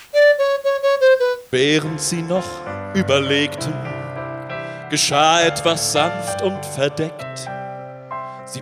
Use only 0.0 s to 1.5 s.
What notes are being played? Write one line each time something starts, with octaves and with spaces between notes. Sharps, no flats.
D5
C#5
C#5
C#5
C5
B4